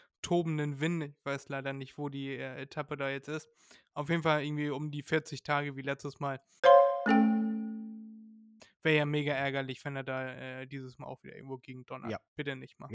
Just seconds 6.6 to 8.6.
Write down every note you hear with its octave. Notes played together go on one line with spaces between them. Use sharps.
C5 C#5 F5 C6
A3 C#4 A4 G5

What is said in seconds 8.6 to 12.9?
Wäre ja mega ärgerlich, wenn er da äh, dieses Mal auch wieder irgendwo gegen donnert. Ja. Bitte nicht machen.